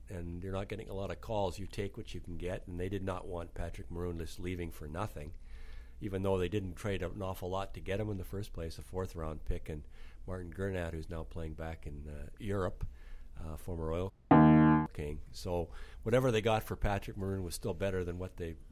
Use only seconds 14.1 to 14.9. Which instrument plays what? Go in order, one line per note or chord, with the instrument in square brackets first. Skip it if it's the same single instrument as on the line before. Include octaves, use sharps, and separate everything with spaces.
[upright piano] D#2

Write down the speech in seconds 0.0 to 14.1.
and you're not getting a lot of calls, you take what you can get. And they did not want Patrick Maroon just leaving for nothing, even though they didn't trade an awful lot to get him in the first place, a fourth round pick, and Martin Gernat, who's now playing back in uh, Europe uh, former Oil